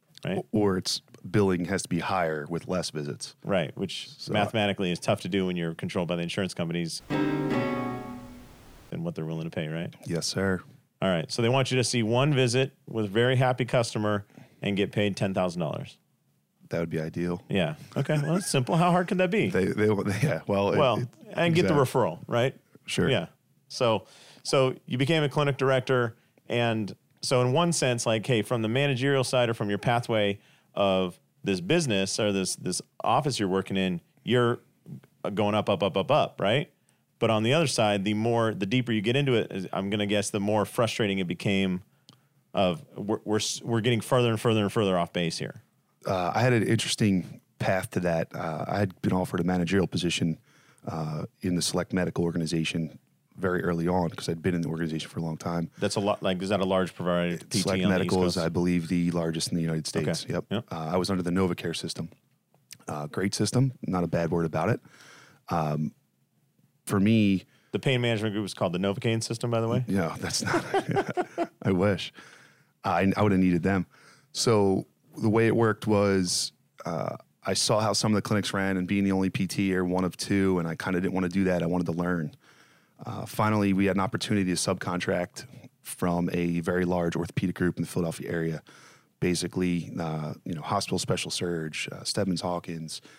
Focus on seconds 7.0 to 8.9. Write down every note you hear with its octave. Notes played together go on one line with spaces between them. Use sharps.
D3 G3 C4 D#4
B2 G#3 C#4